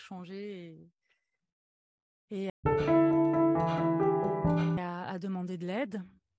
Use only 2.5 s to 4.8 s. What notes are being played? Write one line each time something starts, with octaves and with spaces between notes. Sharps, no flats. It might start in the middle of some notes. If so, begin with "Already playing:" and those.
D3 A4
C3
D3
E4
E4
E4
E3
E4
G4
G3
E3 D4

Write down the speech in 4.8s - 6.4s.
à, demander de l'aide.